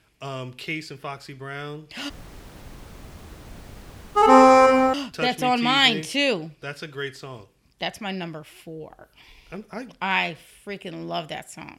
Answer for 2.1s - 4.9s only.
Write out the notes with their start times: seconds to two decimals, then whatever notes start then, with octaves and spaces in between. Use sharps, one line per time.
4.16 G#4
4.22 A4
4.28 C4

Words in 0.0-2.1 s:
Um, Case and Foxy Brown.